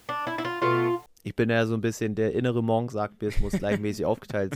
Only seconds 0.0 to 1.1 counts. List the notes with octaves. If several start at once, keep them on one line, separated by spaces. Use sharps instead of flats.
D4
E4
E4
F4
B2 A3 F4